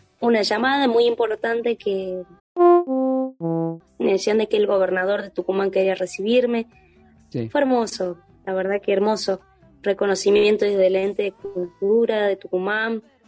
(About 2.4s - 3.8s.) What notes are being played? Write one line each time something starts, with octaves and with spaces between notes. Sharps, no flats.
F4
C4
E3